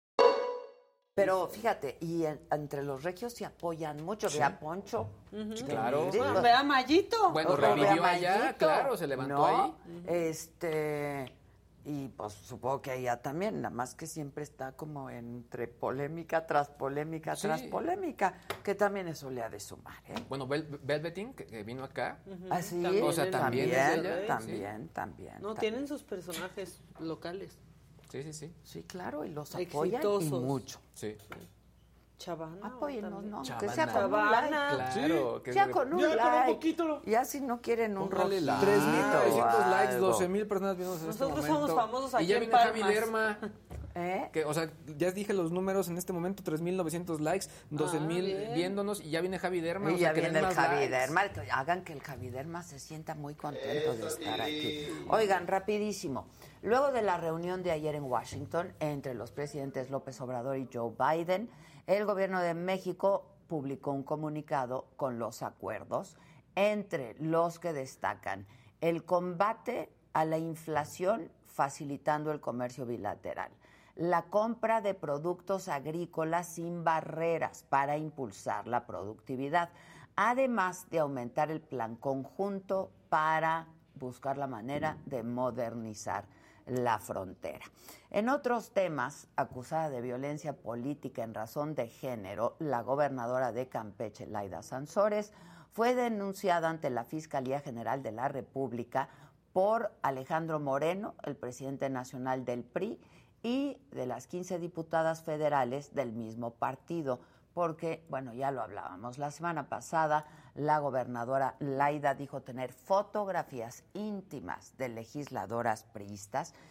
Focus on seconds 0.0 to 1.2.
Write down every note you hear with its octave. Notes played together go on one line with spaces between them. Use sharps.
B4 C#5